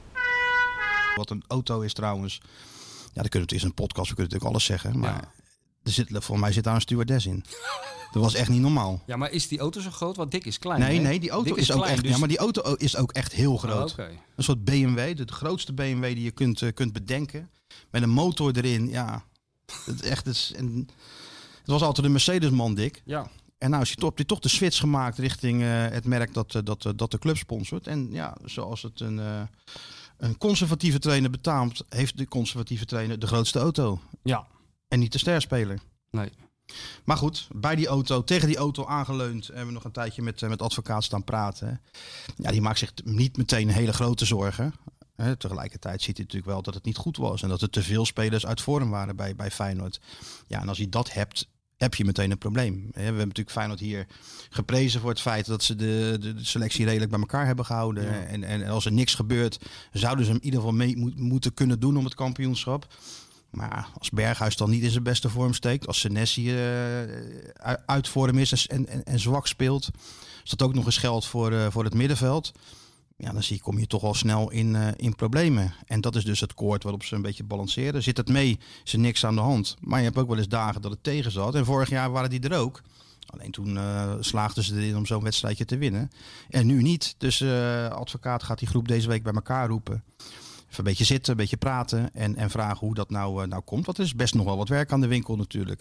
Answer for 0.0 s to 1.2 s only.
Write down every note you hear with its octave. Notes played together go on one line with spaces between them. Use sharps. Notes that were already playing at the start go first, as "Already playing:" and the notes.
B4
G#4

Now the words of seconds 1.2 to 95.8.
Wat een auto is trouwens. Ja, dan kunnen we het is een podcast. We kunnen natuurlijk alles zeggen. Maar. Er zit, volgens mij zit daar een stewardess in. dat was echt niet normaal. Ja, maar is die auto zo groot? Want Dick is klein, Nee, hè? nee, die auto Dick is, ook klein, echt. dus- Ja, maar die auto is ook echt heel groot. Oh, Oké. Een soort BMW, de, de grootste BMW die je kunt, eh, kunt bedenken. Met een motor erin. Ja, het, echt, het, is, en, het was altijd een Mercedes-man, Dick. Ja. En nou is hij toch, hij toch de switch gemaakt richting eh, het merk dat, eh, dat, dat de club sponsort. En ja, zoals het een, een conservatieve trainer betaamt, heeft de conservatieve trainer de grootste auto. Ja. En niet de sterspeler. Nee. Maar goed, bij die auto, tegen die auto aangeleund, hebben we nog een tijdje met, eh, met advocaat staan praten. Ja, die maakt zich niet meteen hele grote zorgen. Tegelijkertijd ziet hij natuurlijk wel dat het niet goed was. En dat er te veel spelers uit vorm waren bij, bij Feyenoord. Ja, en als je dat hebt, heb je meteen een probleem. We hebben natuurlijk Feyenoord hier geprezen voor het feit dat ze de, de, de selectie redelijk bij elkaar hebben gehouden. Ja. En, en als er niks gebeurt, zouden ze hem in ieder geval mee moet- moeten kunnen doen om het kampioenschap. Maar als Berghuis dan niet in zijn beste vorm steekt, als Senesi eh uit vorm is en, en, en zwak speelt, als dat ook nog eens geldt voor, eh, voor het middenveld, ja, dan zie je, kom je toch al snel in, eh, in problemen. En dat is dus het koord waarop ze een beetje balanceren. Zit het mee, is er niks aan de hand. Maar je hebt ook wel eens dagen dat het tegen zat. En vorig jaar waren die er ook. Alleen toen slaagden ze erin om zo'n wedstrijdje te winnen. En nu niet. Dus advocaat gaat die groep deze week bij elkaar roepen. Even een beetje zitten, een beetje praten en, en vragen hoe dat nou, eh, nou komt. Er is best nog wel wat werk aan de winkel natuurlijk.